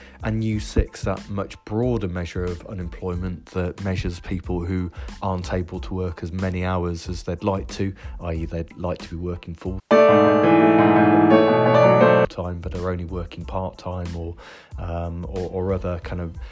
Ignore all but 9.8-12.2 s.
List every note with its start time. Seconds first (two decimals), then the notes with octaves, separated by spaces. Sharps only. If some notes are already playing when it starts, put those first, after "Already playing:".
9.91 A3 D5
10.08 G#2
10.25 G#2
10.43 E3
10.61 A3
10.78 G#2
10.96 G#2
11.13 E3
11.30 A3 C#5
11.48 B2
11.65 B2 C#5
11.74 D5
11.83 F#3 C#5
12.00 A3 C5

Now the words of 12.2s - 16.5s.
time but are only working part time or, um, or, or other kind of,